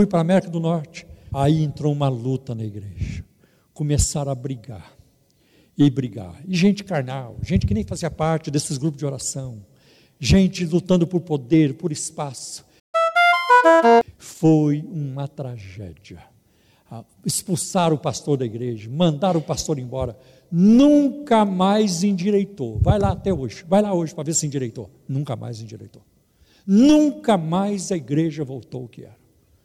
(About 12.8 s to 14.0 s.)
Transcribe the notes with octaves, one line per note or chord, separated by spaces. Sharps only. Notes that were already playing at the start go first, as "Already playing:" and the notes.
E5
F5
C6
B4
E4
A#3